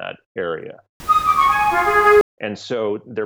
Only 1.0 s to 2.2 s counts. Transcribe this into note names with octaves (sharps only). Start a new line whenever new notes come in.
D#6
D6
C#6
G#5
F4
G#4
G#4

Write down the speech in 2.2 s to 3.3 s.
And so their